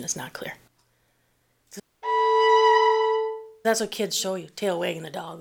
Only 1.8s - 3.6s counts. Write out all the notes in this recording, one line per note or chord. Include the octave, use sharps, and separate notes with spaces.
A4 B5